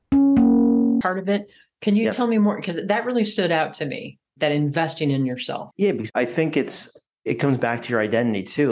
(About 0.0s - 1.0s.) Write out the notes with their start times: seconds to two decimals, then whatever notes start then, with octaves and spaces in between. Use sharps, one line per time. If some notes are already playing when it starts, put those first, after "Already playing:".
0.12 C#4
0.37 A#3